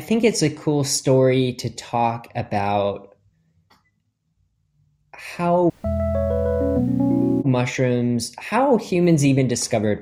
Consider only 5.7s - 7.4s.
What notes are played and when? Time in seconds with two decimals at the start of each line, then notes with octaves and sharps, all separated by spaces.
5.84 E2 B2 G#3 E5
6.00 E5
6.15 C#5
6.30 B4
6.46 B4
6.61 C#4
6.76 B2 F#3 A3 B3
6.88 C#4
7.00 C#4
7.11 E4
7.22 F#4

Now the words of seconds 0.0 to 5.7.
think it's a cool story to talk about how